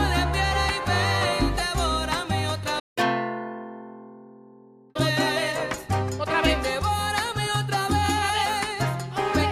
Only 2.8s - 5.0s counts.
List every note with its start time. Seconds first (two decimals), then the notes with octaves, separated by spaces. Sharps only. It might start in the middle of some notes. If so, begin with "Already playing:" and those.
2.97 C3 F3 A3 F4 B4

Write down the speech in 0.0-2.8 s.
de piedra y ven, devórame otra